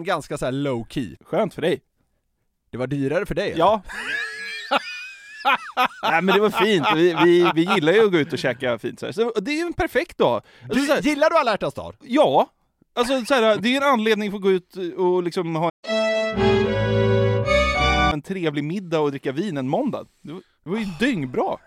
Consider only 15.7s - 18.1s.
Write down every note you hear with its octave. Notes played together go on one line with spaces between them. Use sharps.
A3 E5
B1 G#2 G3 A3 G4 G#4
A1 G3 B4 C#5
C2 C#5 D5 D#6 C#7
C2 D#3 G3 F#5 D6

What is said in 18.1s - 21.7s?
en trevlig middag och dricka vin en måndag. Det var, det ju dyngbra.